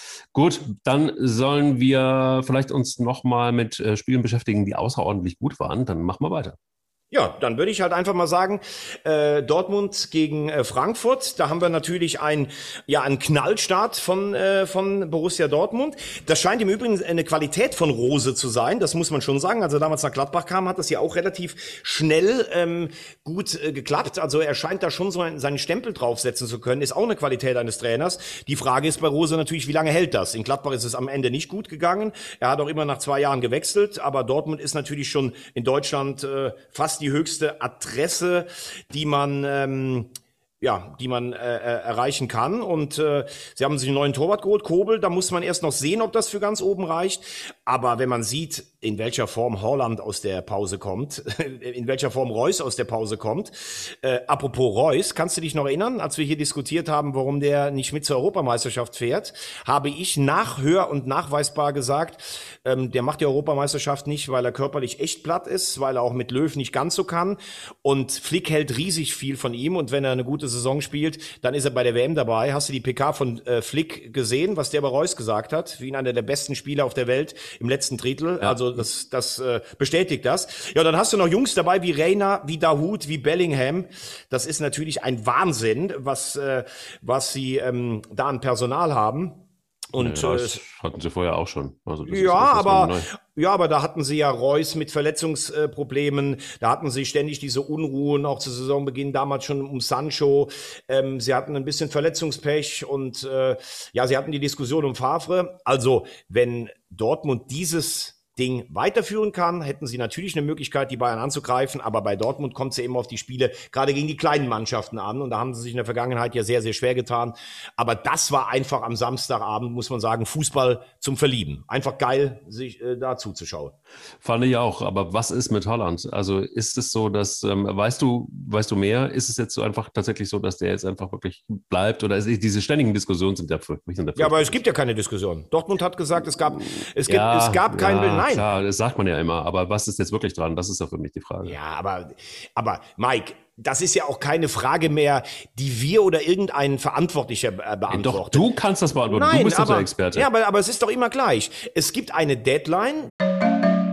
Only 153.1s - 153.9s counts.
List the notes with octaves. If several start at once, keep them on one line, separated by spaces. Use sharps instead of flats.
F#3 C#5 D#5
A3 C#4 D#5 F5
F#3 D5 E5